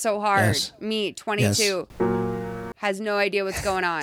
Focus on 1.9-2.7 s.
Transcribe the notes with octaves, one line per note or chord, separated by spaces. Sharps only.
A#2 F#3 A#3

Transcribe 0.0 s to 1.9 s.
so hard. Yes. Me, 22, Yes.